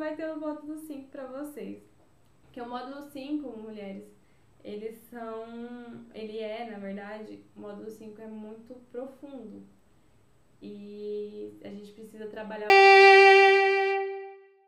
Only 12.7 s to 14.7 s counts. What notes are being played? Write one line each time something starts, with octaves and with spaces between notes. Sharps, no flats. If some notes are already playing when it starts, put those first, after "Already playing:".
Already playing: G4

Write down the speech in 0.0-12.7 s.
vai ter o módulo 5 para vocês. Que o módulo 5, mulheres, eles são. Ele é, na verdade, o módulo 5 é muito profundo. E a gente precisa trabalhar